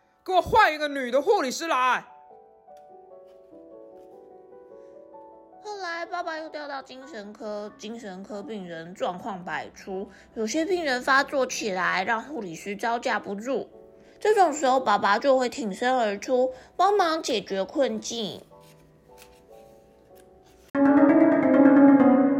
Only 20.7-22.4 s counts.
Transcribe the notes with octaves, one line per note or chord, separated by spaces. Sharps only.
C#4
D4
D#4
E4
E4
D#4
C4
C#4
D4
C#4
C4
B3